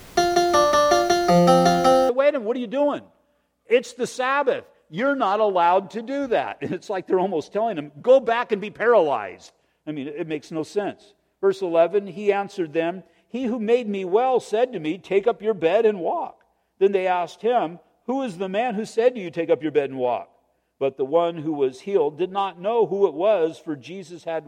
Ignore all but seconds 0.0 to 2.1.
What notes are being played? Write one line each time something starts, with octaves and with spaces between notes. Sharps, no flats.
F4
F4
D4
D4
F4
F4
F3
C4
F4
C4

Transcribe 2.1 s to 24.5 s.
Wait a minute, what are you doing? It's the Sabbath. You're not allowed to do that. It's like they're almost telling him, Go back and be paralyzed. I mean, it makes no sense. Verse 11, he answered them, He who made me well said to me, Take up your bed and walk. Then they asked him, Who is the man who said to you, Take up your bed and walk? But the one who was healed did not know who it was, for Jesus had